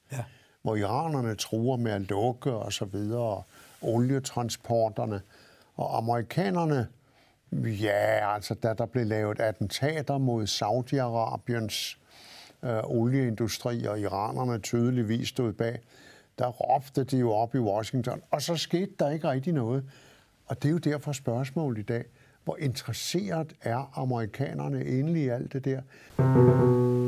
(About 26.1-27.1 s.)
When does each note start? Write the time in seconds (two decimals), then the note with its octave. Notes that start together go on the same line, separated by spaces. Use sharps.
26.19 C3
26.35 B2
26.47 C3
26.59 B2